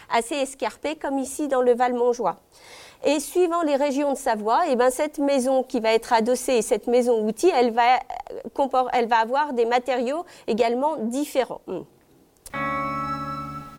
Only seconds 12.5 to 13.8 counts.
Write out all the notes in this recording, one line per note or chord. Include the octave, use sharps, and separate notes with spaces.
D2 C#4 E6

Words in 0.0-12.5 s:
assez escarpée, comme ici dans le Val-Montjoie. Et suivant les régions de Savoie, et eh ben cette maison qui va être adossée, cette maison outil, elle va, elle va avoir des matériaux également différents.